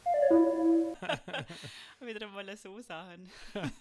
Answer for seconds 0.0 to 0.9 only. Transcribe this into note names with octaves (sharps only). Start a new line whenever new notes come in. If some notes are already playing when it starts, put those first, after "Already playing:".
F5
D5
C#5
E4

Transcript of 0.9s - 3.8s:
wieder einmal so sahen.